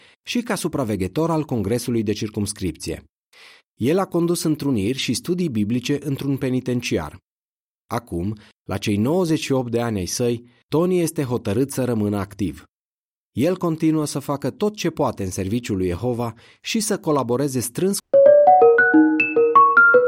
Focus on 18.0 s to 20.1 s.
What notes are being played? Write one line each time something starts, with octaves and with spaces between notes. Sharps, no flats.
C#5
D5
F#5
A#4
F#6
D#4
E7
A#4
C#6
F6
B4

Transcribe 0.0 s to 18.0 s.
și ca supraveghetor al Congresului de Circumscripție. El a condus întruniri și studii biblice într-un penitenciar. Acum, la cei 98 de ani ai săi, Tony este hotărât să rămână activ. El continuă să facă tot ce poate în serviciul lui Jehova și să colaboreze strâns